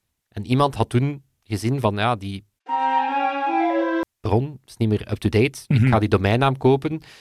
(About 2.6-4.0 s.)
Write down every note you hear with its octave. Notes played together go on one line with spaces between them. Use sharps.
C4 A#5
A#5
A#5
G#5
C#4 G#5
G5
G#5
G#5
E4 G5
F5
C#5
C5